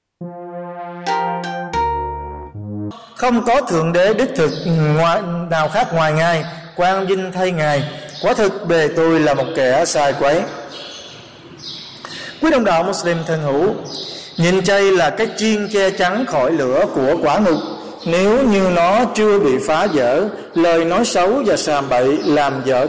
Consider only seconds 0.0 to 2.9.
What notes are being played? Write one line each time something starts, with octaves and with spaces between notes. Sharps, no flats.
F3
G4 A#4
G5
D2 A#4
G#2